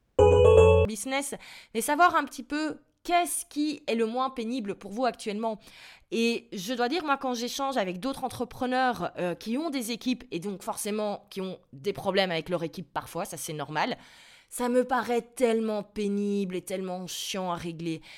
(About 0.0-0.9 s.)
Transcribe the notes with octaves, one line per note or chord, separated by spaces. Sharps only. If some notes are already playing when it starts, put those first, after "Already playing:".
F2 G#4 B4
G#4 B4
F2
A4 C#5
F2 A4 C#5